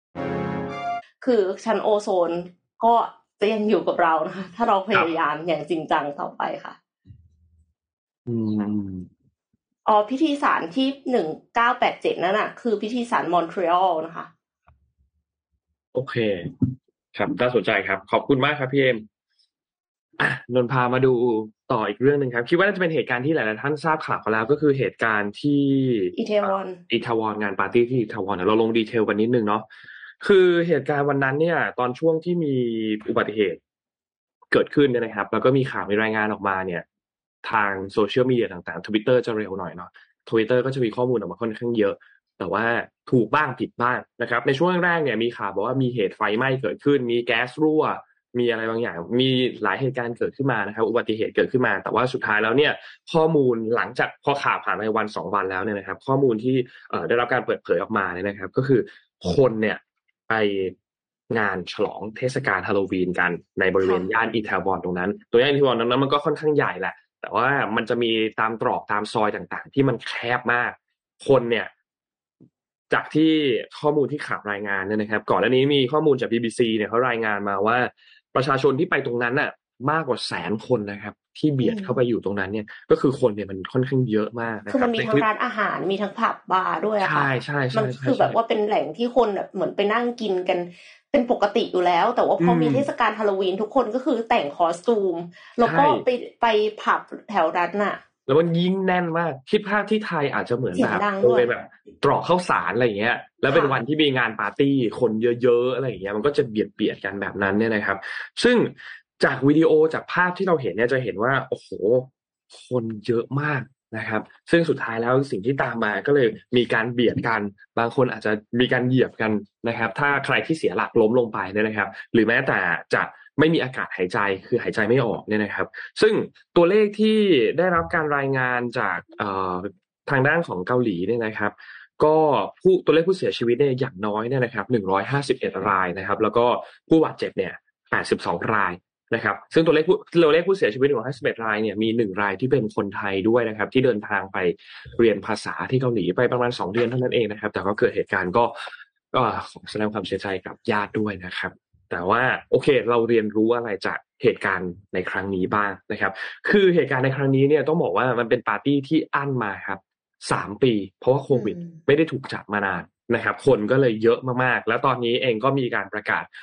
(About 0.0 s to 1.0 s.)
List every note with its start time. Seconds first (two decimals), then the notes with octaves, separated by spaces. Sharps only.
0.14 F2 G#2 C#3 C4 C#5
0.68 F5 D6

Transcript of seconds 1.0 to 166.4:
คือชั้นโอโซนก็จะยังอยู่กับเรานะคะ ถ้าเราพยายามอย่างจริงจังต่อไปค่ะอืมอ๋อพิธีสารที่หนึ่งเก้าแปดเจ็ดนั่นน่ะ คือพิธีสารมอนทรีออลนะคะโอเคครับน่าสนใจครับ ขอบคุณมากครับพี่เอ็มอะนนท์พามาดูต่ออีกเรื่องหนึ่งครับ คิดว่าน่าจะเป็นเหตุการณ์ที่หลายๆท่านทราบข่าวกันแล้ว ก็คือเหตุการณ์ที่ อิแทวอนอิแทวอนงานปาร์ตี้ที่อิแทวอนเราลง detail กันนิดนึงเนาะ คือเหตุการณ์วันนั้นเนี่ย ตอนช่วงที่มีอุบัติเหตุเกิดขึ้นเนี่ยนะครับ แล้วก็มีข่าวมีรายงานออกมาเนี่ยทางโซเชียลมีเดียต่างๆทวิตเตอร์จะเร็วหน่อยเนาะทวิตเตอร์ก็จะมีข้อมูลออกมาค่อนข้างเยอะแต่ว่าถูกบ้างผิดบ้างนะครับ ในช่วงแรกเนี่ยมีข่าวบอกว่ามีเหตุไฟไหม้เกิดขึ้น มีแก๊สรั่วมีอะไรบางอย่าง มีหลายเหตุการณ์เกิดขึ้นมานะครับ อุบัติเหตุเกิดขึ้นมา แต่ว่าสุดท้ายแล้วเนี่ยข้อมูลหลังจากพอข่าวผ่านไปวันสองวันแล้วเนี่ยนะครับ ข้อมูลที่เอ่อได้รับการเปิดเผยออกมาเนี่ยนะครับ ก็คือคนเนี่ยไปงานฉลองเทศกาลฮาโลวีนกันในบริเวณย่านอิตาบอนตรงนั้น ตัวย่านอิตาบอนตรงนั้นมันก็ค่อนข้างใหญ่แหละแต่ว่ามันจะมีตามตรอกตามซอยต่างๆ ที่มันแคบมากคนเนี่ยจากที่ ข้อมูลที่ข่าวรายงานเนี่ยนะครับ ก่อนหน้านี้มีข้อมูลจาก BBC เนี่ยเขารายงานมาว่า ประชาชนที่ไปตรงนั้นน่ะมากกว่าแสนคนนะครับ ที่เบียดเข้าไปอยู่ตรงนั้นเนี่ย ก็คือคนเนี่ยมันค่อนข้างเยอะมากนะคือครัมับนมีในทั้คงลิปร้านอาหารมีทั้งผับบาร์ด้วยอะค่ะใช่ใช่มัใช่นใช่คือแบบว่าเป็นแหล่งที่คนแบบเหมือนไปนั่งกินกันเป็นปกติอยู่แล้ว แต่ว่าพออมมีเทศกาลฮาโลวีนทุกคนก็คือแต่งคอสตูมแล้วก็ใช่ไปไปผับแถวนั้นน่ะแล้วมันยิ่งแน่นมากคิดภาพที่ไทยอาจจะเหมือนเสีแบยงบดังด้วยเป็นแบบตรอกข้าวสารอะไรอย่างเงี้ย แล้วเป็นค่ะวันที่มีงานปาร์ตี้ คนเยอะๆอะไรอย่างเงี้ยมันก็จะเบียดเบียดกันแบบนั้นเนี่ยนะครับซึ่งจากวิดีโอจากภาพที่เราเห็นเนี่ยจะเห็นว่า โอ้โหคนเยอะมากนะครับ ซึ่งสุดท้ายแล้วสิ่งที่ตามมาก็เลยมีการเบียดกันบางคนอาจจะมีการเหยียบกันนะครับ ถ้าใครที่เสียหลักล้มลงไปเนี่ยนะครับ หรือแม้แต่จะไม่มีอากาศหายใจคือหายใจไม่ออกเนี่ยนะครับซึ่งตัวเลขที่ได้รับการรายงานจากทางด้านของเกาหลีเนี่ยนะครับก็ผู้ตัวเลขผู้เสียชีวิตเนี่ยอย่างน้อยเนี่ยนะครับ 151รายนะครับ แล้วก็ ผู้บาดเจ็บเนี่ย 82 ราย นะครับ ซึ่งตัวเลขผู้ตัวเลขผู้เสียชีวิต151รายเนี่ยมีหนึ่งรายที่เป็นคนไทยด้วยนะครับ ที่เดินทางไป เรียนภาษาที่เกาหลีไปประมาณ2เดือนเท่านั้นเองนะครับ แต่ก็เกิดเหตุการณ์ก็ ก็ขอแสดงความเสียใจกับญาติด้วยนะครับแต่ว่าโอเคเราเรียนรู้อะไรจากเหตุการณ์ในครั้งนี้บ้างนะครับคือเหตุการณ์ในครั้งนี้เนี่ยต้องบอกว่ามันเป็นปาร์ตี้ที่อั้นมาครับสามปี เพราะว่าโควิดอืมไม่ได้ถูกจัดมานานนะครับคนก็เลยเยอะมากๆ แล้วตอนนี้เองก็มีการประกาศ